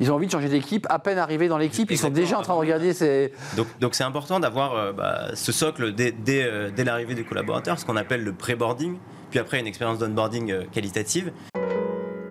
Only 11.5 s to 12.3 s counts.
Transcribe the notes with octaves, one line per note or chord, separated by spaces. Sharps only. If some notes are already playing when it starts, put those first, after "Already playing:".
F#2 B4
A#4
B4
G#3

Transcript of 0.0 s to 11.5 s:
Ils ont envie de changer d'équipe, à peine arrivés dans l'équipe, ils sont déjà en train de regarder ces. Donc c'est important d'avoir euh, bah, ce socle dès, euh, dès l'arrivée des collaborateurs, ce qu'on appelle le pré-boarding puis après une expérience d'onboarding euh, qualitative.